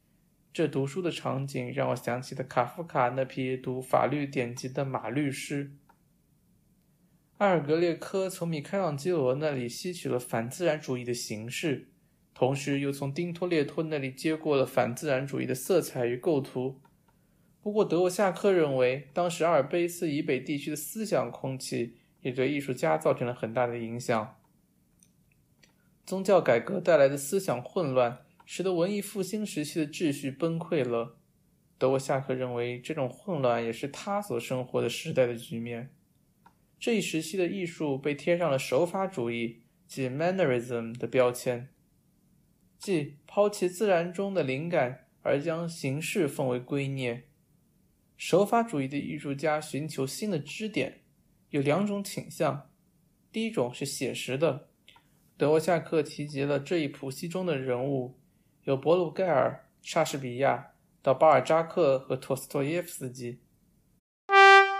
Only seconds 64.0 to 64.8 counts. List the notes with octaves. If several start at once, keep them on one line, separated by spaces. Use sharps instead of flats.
G4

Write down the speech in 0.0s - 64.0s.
这读书的场景让我想起了卡夫卡那批读法律典籍的马律师。阿尔格列科从米开朗基罗那里吸取了反自然主义的形式。同时，又从丁托列托那里接过了反自然主义的色彩与构图。不过，德沃夏克认为，当时阿尔卑斯以北地区的思想空气也对艺术家造成了很大的影响。宗教改革带来的思想混乱，使得文艺复兴时期的秩序崩溃了。德沃夏克认为，这种混乱也是他所生活的时代的局面。这一时期的艺术被贴上了手法主义及 Mannerism 的标签。即抛弃自然中的灵感，而将形式奉为圭臬。手法主义的艺术家寻求新的支点，有两种倾向。第一种是写实的，德沃夏克提及了这一谱系中的人物，有博鲁盖尔、莎士比亚到巴尔扎克和托斯托耶夫斯基。